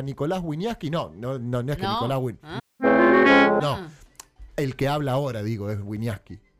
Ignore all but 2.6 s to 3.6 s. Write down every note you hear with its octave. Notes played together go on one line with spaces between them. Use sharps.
E2 C#3 E3 A3 C4
F4
F#4
F2 C#3 F3 G#3 C4 C#4